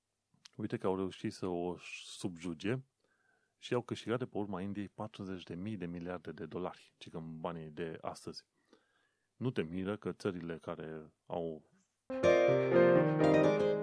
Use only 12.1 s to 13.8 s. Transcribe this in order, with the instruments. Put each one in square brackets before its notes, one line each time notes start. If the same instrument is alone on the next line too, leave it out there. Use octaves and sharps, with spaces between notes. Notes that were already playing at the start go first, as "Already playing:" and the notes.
Already playing: [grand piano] C4
[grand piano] F4 C5 D#5 [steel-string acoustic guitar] A#4 D5
[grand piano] C3
F3 A#3 F4 C5
D#3
[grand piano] G3 C4 D#4 A#4 [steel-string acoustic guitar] F5
[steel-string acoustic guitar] D#5
[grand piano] G#3 [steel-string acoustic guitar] A#4 D5
[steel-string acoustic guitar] G#4 C5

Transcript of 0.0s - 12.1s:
uite că au reușit să o subjuge și au câștigat de pe urma Indiei 40.000 de miliarde de dolari, ci că banii de astăzi. Nu te miră că țările care au